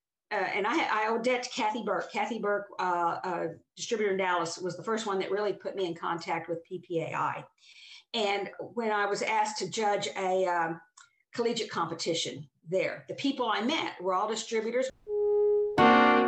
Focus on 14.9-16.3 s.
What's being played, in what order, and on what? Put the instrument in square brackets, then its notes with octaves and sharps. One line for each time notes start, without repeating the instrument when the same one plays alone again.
[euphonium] G#4
[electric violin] A#3 C4 [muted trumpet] D4 [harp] F#4 [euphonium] A#4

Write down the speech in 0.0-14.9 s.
uh, and I, I owe debt to Kathy Burke. Kathy Burke, uh, distributor in Dallas, was the first one that really put me in contact with PPAI. And when I was asked to judge a um, collegiate competition there. The people I met were all distributors.